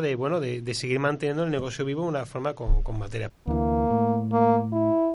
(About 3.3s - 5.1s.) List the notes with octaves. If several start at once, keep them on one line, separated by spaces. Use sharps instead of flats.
D2 E3 A#3
A2
A#3
E4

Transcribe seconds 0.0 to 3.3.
de bueno de, de seguir manteniendo el negocio vivo una forma con, con materias